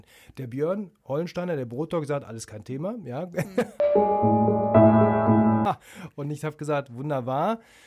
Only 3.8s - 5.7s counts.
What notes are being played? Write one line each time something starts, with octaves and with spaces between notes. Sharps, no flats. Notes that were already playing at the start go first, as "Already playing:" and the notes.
Already playing: D5
G#3
A2
G#3
A2 E5
G#3
A2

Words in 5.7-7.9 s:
und ich habe gesagt, wunderbar.